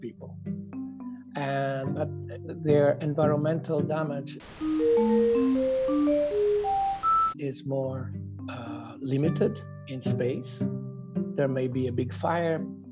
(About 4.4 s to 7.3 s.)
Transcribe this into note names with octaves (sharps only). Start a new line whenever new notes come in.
D#4
A#4
A3
A#4
C4
C5
D4
D5
G#4
G5
E6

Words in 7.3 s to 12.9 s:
is more uh, limited in space. There may be a big fire,